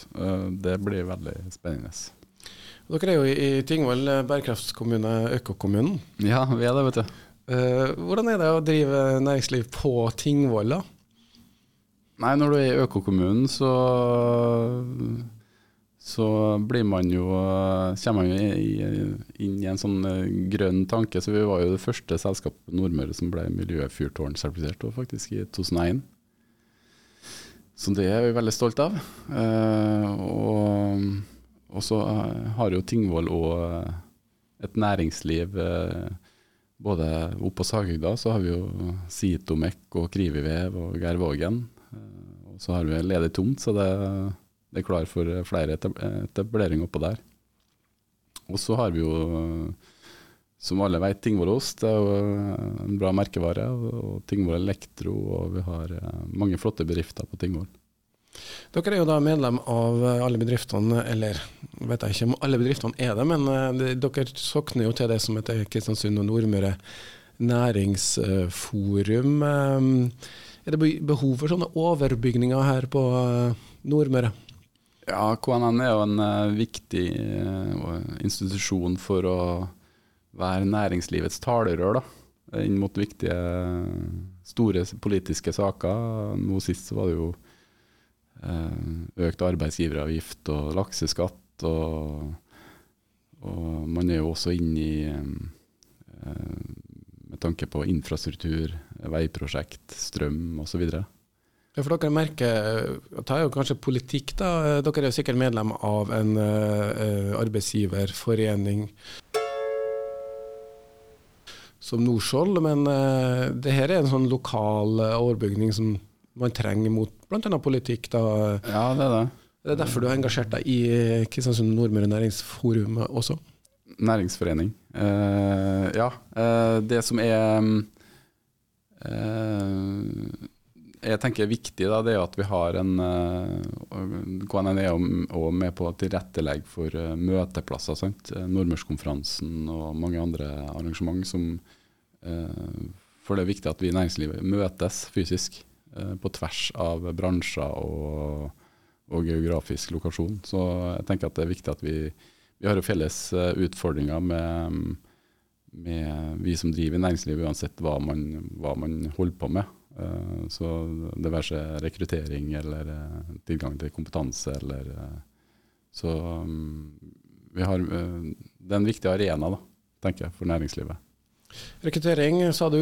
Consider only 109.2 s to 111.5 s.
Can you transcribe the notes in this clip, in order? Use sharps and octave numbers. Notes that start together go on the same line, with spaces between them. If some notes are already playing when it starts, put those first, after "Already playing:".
A4 C#5 F5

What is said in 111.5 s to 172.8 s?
som Norskjold, men uh, det her er en sånn lokal uh, overbygning som man trenger mot bl.a. politikk. da. Ja, det er det. Det er derfor du har engasjert deg i Kristiansund Nordmøre Næringsforum også? Næringsforening. ja. det som er jeg tenker er viktig, da, det er at vi har en uh, KNN er også med på å tilrettelegge for uh, møteplasser. sant? Eh, Nordmørskonferansen og mange andre arrangement som For det er viktig at vi i næringslivet møtes fysisk på tvers av bransjer og, og, geografisk lokasjon. Så jeg tenker at det er viktig at vi, vi har felles utfordringer med, med vi som driver i næringslivet, uansett hva man, hva man holder på med. Eh, så det være seg rekruttering eller eh, tilgang til kompetanse eller eh, Så mm, vi har Det er en viktig arena, da, tenker jeg, for næringslivet. Rekruttering, sa du.